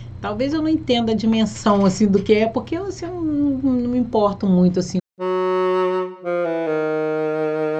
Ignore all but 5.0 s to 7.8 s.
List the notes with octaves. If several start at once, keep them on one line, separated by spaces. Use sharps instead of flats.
F#3
F3
E3
D#3